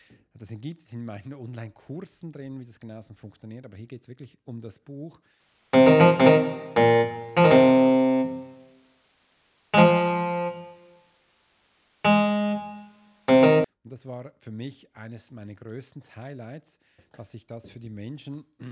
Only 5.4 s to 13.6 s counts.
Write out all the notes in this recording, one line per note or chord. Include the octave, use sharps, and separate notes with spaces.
C3
D#3
F3
C3
D#3
A#2
F3
D#3
C3
G#3
F3
G#3
C3
D#3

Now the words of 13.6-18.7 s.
Und das war für mich eines meiner größten Highlights, dass ich das für die Menschen